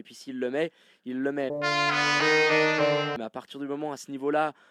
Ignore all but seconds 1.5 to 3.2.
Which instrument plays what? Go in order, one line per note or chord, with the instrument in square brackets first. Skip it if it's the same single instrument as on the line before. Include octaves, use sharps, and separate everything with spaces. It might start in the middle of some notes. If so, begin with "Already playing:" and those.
Already playing: [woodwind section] D3
[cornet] F4
B3
[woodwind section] D#3 [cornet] D#4
[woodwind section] D#3 [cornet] D4
[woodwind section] D3 [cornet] C4